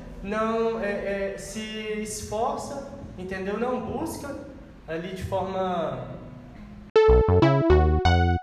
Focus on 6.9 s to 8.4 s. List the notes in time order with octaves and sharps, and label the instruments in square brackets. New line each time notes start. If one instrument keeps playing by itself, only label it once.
[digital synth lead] A4
[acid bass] B1
F#2
[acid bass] C#3 [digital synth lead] E4
[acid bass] D#2 [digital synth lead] F#4
[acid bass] F2 [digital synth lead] F#5